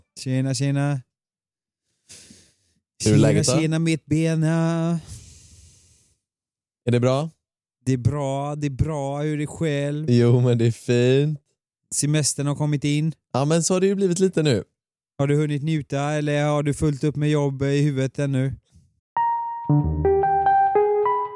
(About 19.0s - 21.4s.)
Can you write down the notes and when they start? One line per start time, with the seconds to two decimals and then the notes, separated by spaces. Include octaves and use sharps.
19.17 A#5
19.70 D3
19.84 D#2
20.05 G4
20.23 G5
20.46 G5
20.75 G#4
21.06 B5